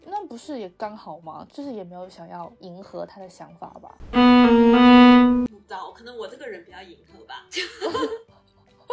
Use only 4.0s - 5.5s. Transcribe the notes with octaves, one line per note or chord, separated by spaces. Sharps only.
B3
A#3
B3